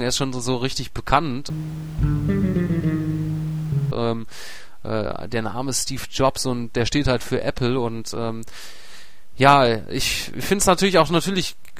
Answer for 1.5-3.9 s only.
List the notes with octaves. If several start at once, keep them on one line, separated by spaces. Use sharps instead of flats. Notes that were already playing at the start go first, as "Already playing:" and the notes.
Already playing: D#3
G#1 G2 D3
G3
F#3
F3
E3
D#3
C#3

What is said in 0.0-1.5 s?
er ist schon so, so richtig bekannt.